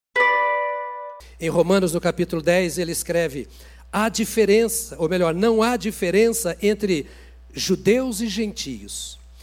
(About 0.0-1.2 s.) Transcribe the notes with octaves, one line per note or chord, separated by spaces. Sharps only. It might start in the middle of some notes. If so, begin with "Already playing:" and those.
B4 D5